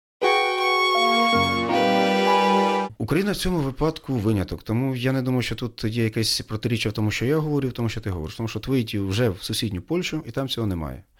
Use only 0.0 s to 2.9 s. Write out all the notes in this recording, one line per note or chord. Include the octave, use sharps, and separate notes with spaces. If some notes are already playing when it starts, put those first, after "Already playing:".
F#4 G#4 B4 G5 C#6
C#6
A#3 F5
F#2 A#2 C#3 A#3
G3 C4 D#4 F4 G4 A#4 B4 F5
G#5 B5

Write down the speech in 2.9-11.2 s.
Україна в цьому випадку виняток. Тому я не думаю, що тут є якесь протиріччя в тому, що я говорю, в тому, що ти говориш. Тому що ти вийти вже в сусідню Польщу, і там цього немає.